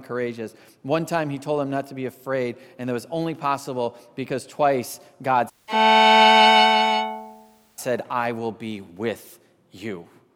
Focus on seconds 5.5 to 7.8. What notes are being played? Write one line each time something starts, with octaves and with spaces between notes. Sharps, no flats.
A3 F#5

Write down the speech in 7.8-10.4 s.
said, I will be with you.